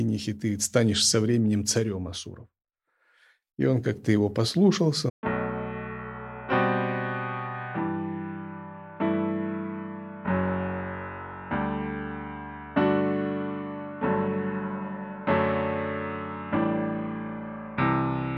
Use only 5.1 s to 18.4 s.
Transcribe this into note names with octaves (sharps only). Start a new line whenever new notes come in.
B1 B2 A3
B2 G3 C4 F#4
G2 E3 G3
G2 E3 A3 E4
F#1 F#2 F#3
D2 D3 G3
G2 D3 A3 D4 F#4
G1 G2 D3 F#3 A3
F#2 D3 F#3 A3 D4
A1 A2 E3 G3 D4
C2 C3 E3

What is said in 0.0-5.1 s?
них, и ты станешь со временем царем Асуров. И он как-то его послушался,